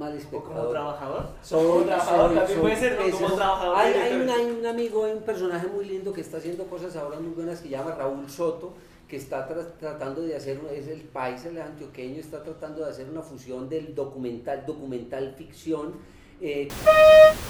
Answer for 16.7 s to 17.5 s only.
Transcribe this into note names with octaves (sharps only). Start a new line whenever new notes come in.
D#5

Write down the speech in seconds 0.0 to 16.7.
mal espectador. ¿O como trabajador? Soy, como trabajador, también puede ser, como trabajador. Hay, hay, un, hay, un, amigo, hay un personaje muy lindo que está haciendo cosas ahora muy buenas que se llama Raúl Soto, que está tratando de hacer, es el país, el antioqueño, está tratando de hacer una fusión del documental, documental ficción, eh,